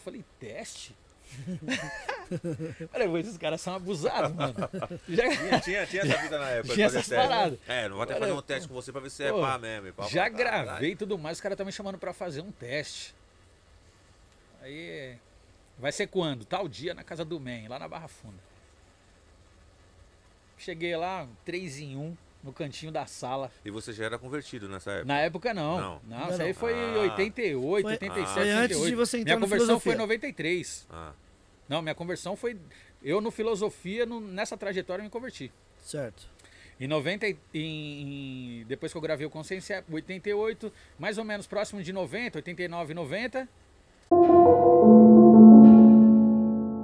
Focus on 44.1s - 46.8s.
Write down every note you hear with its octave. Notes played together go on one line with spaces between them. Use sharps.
F4
F4
B4
B4
A3
F4
F4
A3
C#4